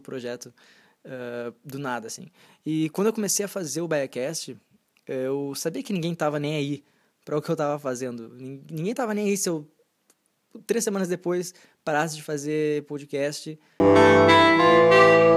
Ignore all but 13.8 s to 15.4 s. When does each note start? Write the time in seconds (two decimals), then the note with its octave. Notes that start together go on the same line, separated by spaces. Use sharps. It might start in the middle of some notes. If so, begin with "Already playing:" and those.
Already playing: G2 E3
13.94 A3
14.26 E4
14.57 E3 F4
14.63 A2
14.89 G4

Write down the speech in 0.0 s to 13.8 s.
o projeto uh, do nada, assim. E quando eu comecei a fazer o Biacast, eu sabia que ninguém tava nem aí para o que eu tava fazendo. Ninguém tava nem aí se eu três semanas depois parasse de fazer podcast